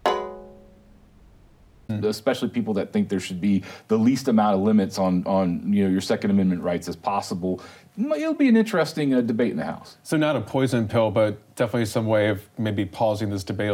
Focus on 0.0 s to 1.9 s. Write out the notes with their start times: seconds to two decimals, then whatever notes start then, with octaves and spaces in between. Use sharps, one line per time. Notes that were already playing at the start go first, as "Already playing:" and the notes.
0.06 F#3 G#3 B4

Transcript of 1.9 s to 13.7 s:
mm. especially people that think there should be the least amount of limits on on you know your Second Amendment rights as possible it'll be an interesting uh, debate in the House. So not a poison pill, but definitely some way of maybe pausing this debate a